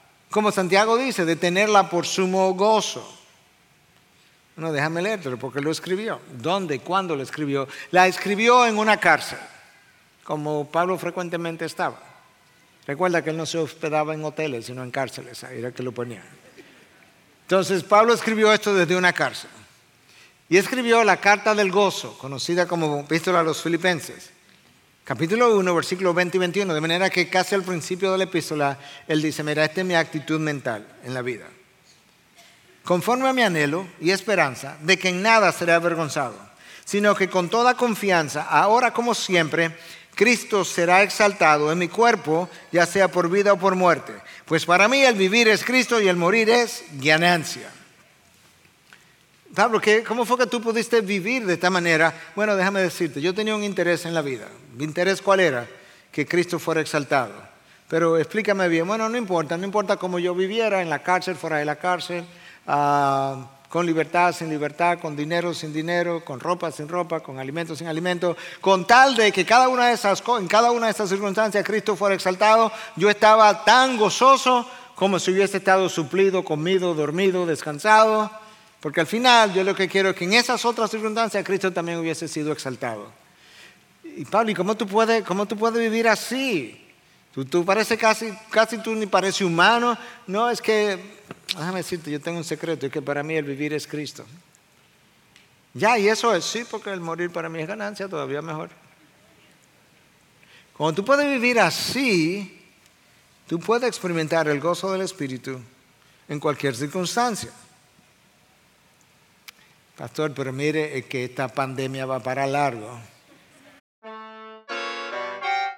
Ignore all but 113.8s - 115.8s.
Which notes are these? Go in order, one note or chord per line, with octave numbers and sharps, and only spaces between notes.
A3
A#3 C#4 F4 A4 B4 C#5
B2 G3
F#4 G4 C#5 F5 G5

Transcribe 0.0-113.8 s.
como Santiago dice, de tenerla por sumo gozo. No, déjame leértelo porque lo escribió. ¿Dónde? ¿Cuándo lo escribió? La escribió en una cárcel, como Pablo frecuentemente estaba. Recuerda que él no se hospedaba en hoteles, sino en cárceles, ahí era que lo ponía. Entonces Pablo escribió esto desde una cárcel. Y escribió la carta del gozo, conocida como epístola a los filipenses. Capítulo 1, versículos 20 y 21. De manera que casi al principio de la epístola, él dice, mira, esta es mi actitud mental en la vida. Conforme a mi anhelo y esperanza de que en nada seré avergonzado, sino que con toda confianza, ahora como siempre, Cristo será exaltado en mi cuerpo, ya sea por vida o por muerte pues para mí el vivir es Cristo y el morir es ganancia. Pablo, ¿cómo fue que tú pudiste vivir de esta manera? Bueno, déjame decirte, yo tenía un interés en la vida. ¿Mi interés cuál era? Que Cristo fuera exaltado. Pero explícame bien, bueno, no importa, no importa cómo yo viviera en la cárcel, fuera de la cárcel, uh, con libertad, sin libertad, con dinero, sin dinero, con ropa, sin ropa, con alimento, sin alimento, con tal de que cada una de esas, en cada una de estas circunstancias Cristo fuera exaltado, yo estaba tan gozoso como si hubiese estado suplido, comido, dormido, descansado, porque al final yo lo que quiero es que en esas otras circunstancias Cristo también hubiese sido exaltado. Y Pablo, ¿y cómo tú puedes, cómo tú puedes vivir así? Tú, tú pareces casi, casi tú ni pareces humano. No, es que déjame decirte, yo tengo un secreto, es que para mí el vivir es Cristo. Ya, y eso es, sí, porque el morir para mí es ganancia, todavía mejor. Cuando tú puedes vivir así, tú puedes experimentar el gozo del Espíritu en cualquier circunstancia. Pastor, pero mire que esta pandemia va para largo.